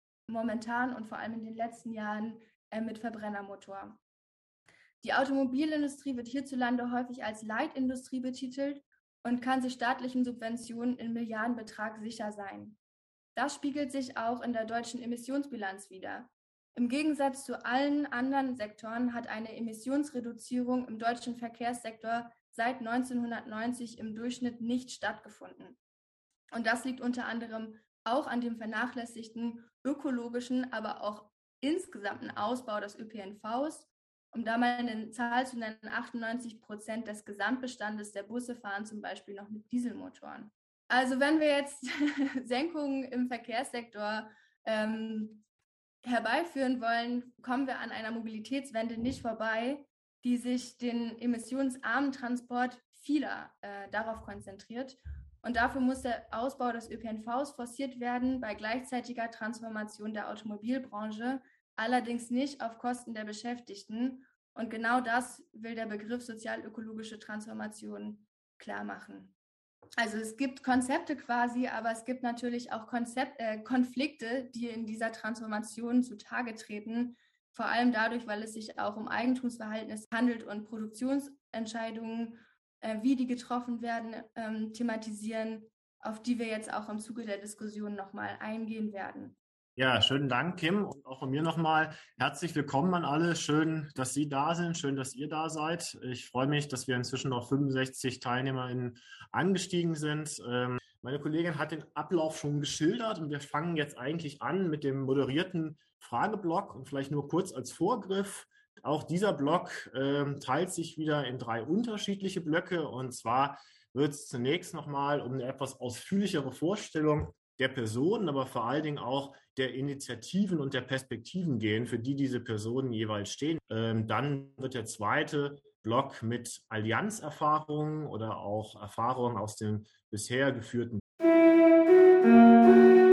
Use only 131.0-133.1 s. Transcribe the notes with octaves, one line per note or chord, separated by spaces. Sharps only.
E4
F#4
A#3
F#4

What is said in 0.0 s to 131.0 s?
momentan und vor allem in den letzten Jahren äh, mit Verbrennermotor. Die Automobilindustrie wird hierzulande häufig als Leitindustrie betitelt und kann sich staatlichen Subventionen in Milliardenbetrag sicher sein. Das spiegelt sich auch in der deutschen Emissionsbilanz wider. Im Gegensatz zu allen anderen Sektoren hat eine Emissionsreduzierung im deutschen Verkehrssektor seit 1990 im Durchschnitt nicht stattgefunden. Und das liegt unter anderem auch an dem vernachlässigten ökologischen, aber auch insgesamten Ausbau des ÖPNVs. Um da mal eine Zahl zu nennen, 98 Prozent des Gesamtbestandes der Busse fahren zum Beispiel noch mit Dieselmotoren. Also wenn wir jetzt Senkungen im Verkehrssektor ähm, herbeiführen wollen, kommen wir an einer Mobilitätswende nicht vorbei, die sich den emissionsarmen Transport vieler äh, darauf konzentriert. Und dafür muss der Ausbau des ÖPNVs forciert werden bei gleichzeitiger Transformation der Automobilbranche, allerdings nicht auf Kosten der Beschäftigten. Und genau das will der Begriff sozial-ökologische Transformation klar machen. Also es gibt Konzepte quasi, aber es gibt natürlich auch Konzept, äh, Konflikte, die in dieser Transformation zutage treten, vor allem dadurch, weil es sich auch um Eigentumsverhältnis handelt und Produktionsentscheidungen, äh, wie die getroffen werden, ähm, thematisieren, auf die wir jetzt auch im Zuge der Diskussion nochmal eingehen werden. Ja, schönen Dank, Kim. Und auch von mir nochmal herzlich willkommen an alle. Schön, dass Sie da sind. Schön, dass ihr da seid. Ich freue mich, dass wir inzwischen noch 65 TeilnehmerInnen angestiegen sind. Ähm, meine Kollegin hat den Ablauf schon geschildert und wir fangen jetzt eigentlich an mit dem moderierten Frageblock und vielleicht nur kurz als Vorgriff. Auch dieser Block ähm, teilt sich wieder in drei unterschiedliche Blöcke und zwar wird es zunächst nochmal um eine etwas ausführlichere Vorstellung der Personen, aber vor allen Dingen auch der Initiativen und der Perspektiven gehen, für die diese Personen jeweils stehen. Ähm, dann wird der zweite Block mit Allianzerfahrungen oder auch Erfahrungen aus den bisher geführten